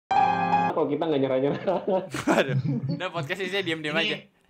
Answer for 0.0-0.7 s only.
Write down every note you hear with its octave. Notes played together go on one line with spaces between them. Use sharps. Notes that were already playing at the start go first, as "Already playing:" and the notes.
G5
G#2 F3 C4 G4 G#5
G#5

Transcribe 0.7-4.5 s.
kalau kita nggak nyerah nyerah? Waduh. Udah podcast ini diem-diem Ini, aja.